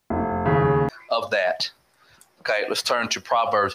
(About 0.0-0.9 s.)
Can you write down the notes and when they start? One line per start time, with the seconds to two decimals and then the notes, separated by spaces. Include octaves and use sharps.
0.10 F1
0.46 D#2 C#3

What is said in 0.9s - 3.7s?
of that. Okay, let's turn to Proverbs